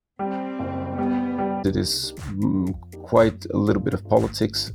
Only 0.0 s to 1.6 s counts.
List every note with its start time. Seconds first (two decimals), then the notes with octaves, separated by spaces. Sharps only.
0.19 G3 C4
0.59 F#1
0.98 G3 B3
1.38 G3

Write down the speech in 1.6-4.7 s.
it is mm, quite a little bit of politics